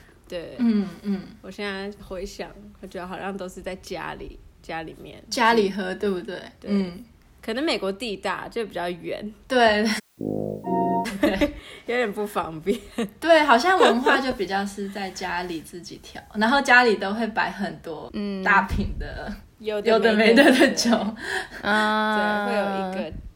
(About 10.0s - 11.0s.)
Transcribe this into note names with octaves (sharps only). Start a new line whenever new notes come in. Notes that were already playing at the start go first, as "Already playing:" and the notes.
G#1
C2 F#2 F#3 F5 A#5